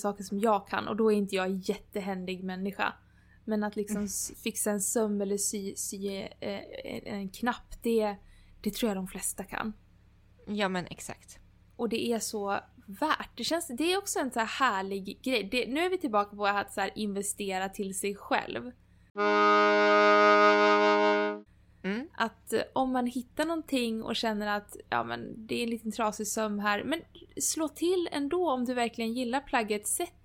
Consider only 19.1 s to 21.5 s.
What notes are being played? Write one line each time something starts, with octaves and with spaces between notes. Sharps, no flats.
G#3 D#4